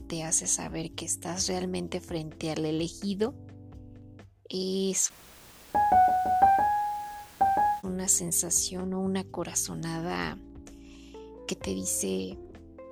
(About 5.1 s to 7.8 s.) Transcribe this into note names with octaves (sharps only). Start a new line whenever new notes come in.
G#5
F#5
F#5
F#5
G5
G#5
G5
G#5